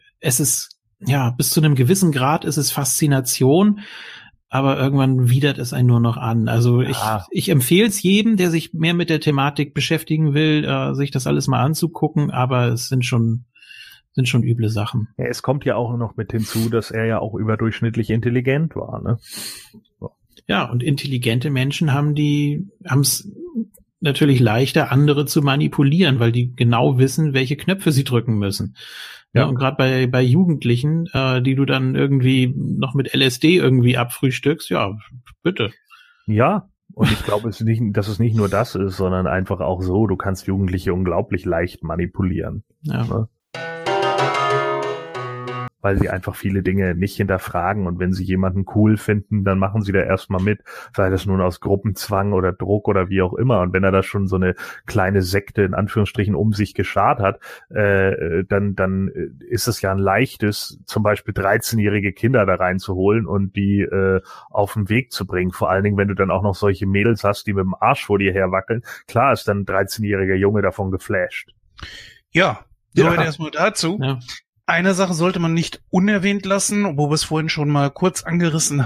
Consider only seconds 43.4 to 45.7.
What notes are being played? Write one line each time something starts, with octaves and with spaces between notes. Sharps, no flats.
E3
G3 D#4 F4
D#4 F4
C#3 E4 F#4
D#4 F4
C#3
E3
B2
B2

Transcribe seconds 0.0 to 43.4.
es ist, ja, bis zu einem gewissen Grad ist es Faszination, aber irgendwann widert es einen nur noch an. Also ich, Ja. ich empfehle es jedem, der sich mehr mit der Thematik beschäftigen will, äh, sich das alles mal anzugucken, aber es sind schon, sind schon üble Sachen. Ja, es kommt ja auch noch mit hinzu, dass er ja auch überdurchschnittlich intelligent war, ne? Ja, und intelligente Menschen haben die, haben es natürlich leichter, andere zu manipulieren, weil die genau wissen, welche Knöpfe sie drücken müssen. Ja, ja und gerade bei, bei Jugendlichen, äh, die du dann irgendwie noch mit LSD irgendwie abfrühstückst, ja, bitte. Ja, und ich glaube, es nicht, dass es nicht nur das ist, sondern einfach auch so, du kannst Jugendliche unglaublich leicht manipulieren. Ja. Ne?